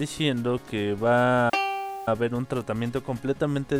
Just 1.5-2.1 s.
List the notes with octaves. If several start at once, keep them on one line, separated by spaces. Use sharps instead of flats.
G4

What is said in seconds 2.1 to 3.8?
a haber un tratamiento completamente